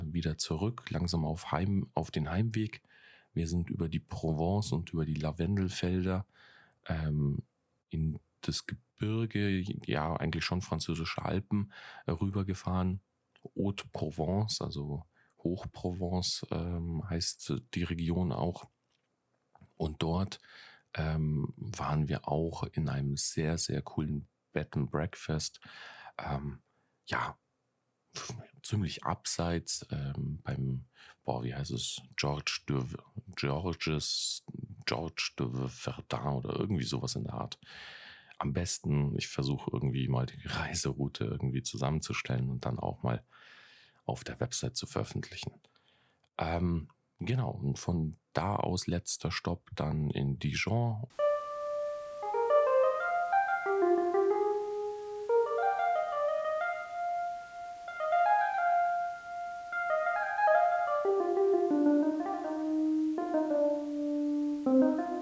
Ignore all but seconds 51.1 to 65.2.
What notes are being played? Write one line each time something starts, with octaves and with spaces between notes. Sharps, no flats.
D5
G#4
A#4
D5
C5
D#5
F5
G5
F5
G4
F4
F4
G4
G#4
A#4
D5
F5
G5
F5
D#5
D5
D#5
D#5
F5
F5
D#5
F5
G#5
G5
G5
F5
F5
D#5
F5
G#5
G5
G#5
D#5
F5
F5
D5
G4
F4
G4
F4
D4
D4
D#4
F4
G4
F4
D#4
F4
D#4
D4
C4
D#4
F4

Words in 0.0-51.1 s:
wieder zurück langsam auf Heim auf den Heimweg. Wir sind über die Provence und über die Lavendelfelder ähm, in das Gebirge ja eigentlich schon französische Alpen äh, rübergefahren. Haute Provence also Hochprovence ähm, heißt die Region auch. Und dort ähm, waren wir auch in einem sehr, sehr coolen Bed and Breakfast. Ähm, ja, ziemlich abseits ähm, beim, boah, wie heißt es, George de, Georges, George de Verdun oder irgendwie sowas in der Art. Am besten, ich versuche irgendwie mal die Reiseroute irgendwie zusammenzustellen und dann auch mal auf der Website zu veröffentlichen. Ähm, genau, und von da aus letzter Stopp dann in Dijon